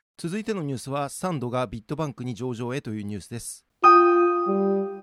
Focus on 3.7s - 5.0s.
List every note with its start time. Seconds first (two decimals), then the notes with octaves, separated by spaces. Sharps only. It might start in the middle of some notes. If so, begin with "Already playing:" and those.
3.84 F4 G5 D#6
4.47 G3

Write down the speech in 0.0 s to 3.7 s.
続いてのニュースは、サンドがビットバンクに上場へというニュースです。